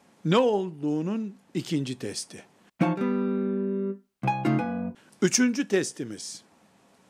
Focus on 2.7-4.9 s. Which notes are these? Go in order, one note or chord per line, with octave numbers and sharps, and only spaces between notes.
E3 F3 D#4 C#5 F5 A5
G3 B3
C2 G#5
C#3 A3 D#4 F4
F#2 A#3 B4 G#5